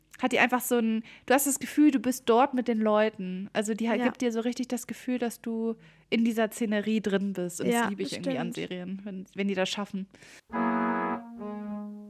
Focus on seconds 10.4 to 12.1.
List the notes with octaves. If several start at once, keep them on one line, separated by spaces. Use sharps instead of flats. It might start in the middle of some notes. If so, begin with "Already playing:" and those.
F#3 A#3 B3 E4 G#4
G#3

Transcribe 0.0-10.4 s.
hat die einfach so ein, du hast das Gefühl, du bist dort mit den Leuten. Also die Ja. gibt dir so richtig das Gefühl, dass du in dieser Szenerie drin bist. Und das liebe ich das irgendwie an. Serien, wenn, wenn die das schaffen.